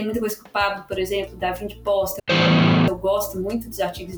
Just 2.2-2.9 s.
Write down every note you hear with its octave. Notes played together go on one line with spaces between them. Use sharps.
A2 E3 G3 B3 C5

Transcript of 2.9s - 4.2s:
eu gosto muito dos artigos